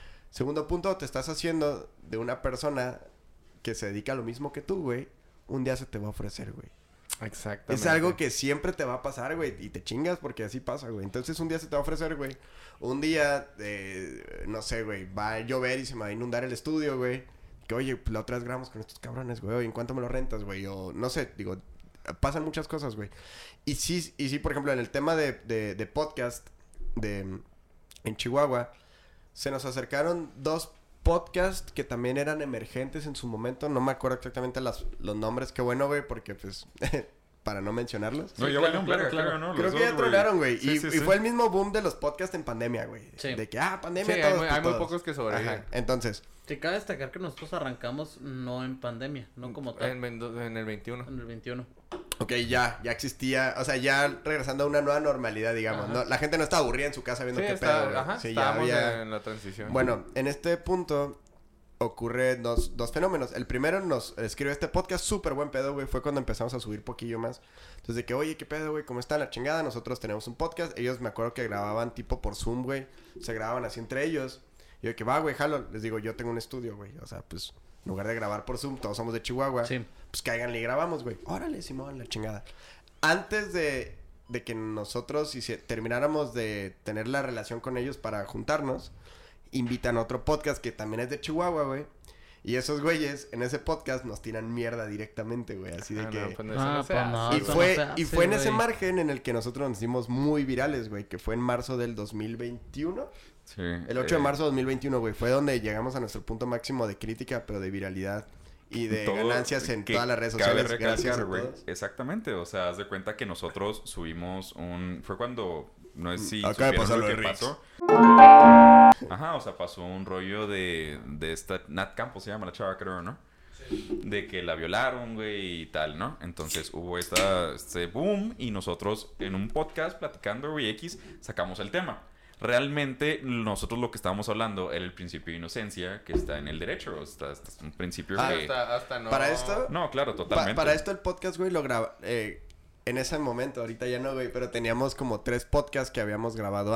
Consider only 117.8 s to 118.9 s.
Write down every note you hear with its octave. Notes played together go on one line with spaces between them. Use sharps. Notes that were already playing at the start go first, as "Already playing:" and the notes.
Already playing: F4
A4
A#3
C5
D4 G5
A#3